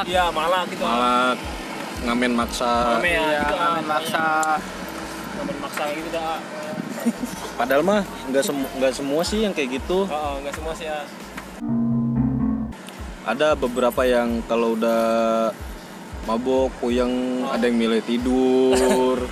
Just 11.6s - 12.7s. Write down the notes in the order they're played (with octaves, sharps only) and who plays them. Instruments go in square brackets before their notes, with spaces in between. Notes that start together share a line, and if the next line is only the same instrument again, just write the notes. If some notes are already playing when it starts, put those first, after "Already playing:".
Already playing: [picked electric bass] A#3 D4
C3
C3
C2 A3 C4
C2 A3 C4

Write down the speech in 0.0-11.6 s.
Iya, malak gitu. malak, ngamen maksa. Rame ya, iya gitu, ngamen maksa Ngamen maksa gitu dah. Padahal mah nggak semu- nggak semua sih yang kayak gitu. Oh, enggak semua sih ya.